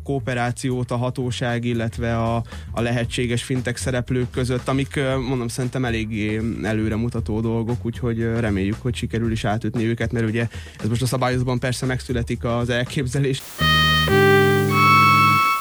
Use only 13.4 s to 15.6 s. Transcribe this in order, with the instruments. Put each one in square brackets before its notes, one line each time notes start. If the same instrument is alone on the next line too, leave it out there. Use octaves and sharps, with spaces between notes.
[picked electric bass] D#2 [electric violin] D#5
[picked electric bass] G#2 D3 [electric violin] G4
[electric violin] C#6 E6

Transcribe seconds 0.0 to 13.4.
kooperációt a hatóság, illetve a, a lehetséges fintek szereplők között, amik mondom szerintem eléggé előremutató dolgok, úgyhogy reméljük, hogy sikerül is átütni őket, mert ugye ez most a szabályozban persze megszületik az elképzelés,